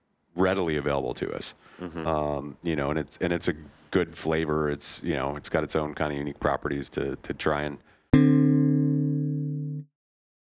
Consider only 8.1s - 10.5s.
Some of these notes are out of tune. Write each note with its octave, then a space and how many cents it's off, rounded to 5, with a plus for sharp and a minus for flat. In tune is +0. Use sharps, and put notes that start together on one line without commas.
D3 +25 C4 +0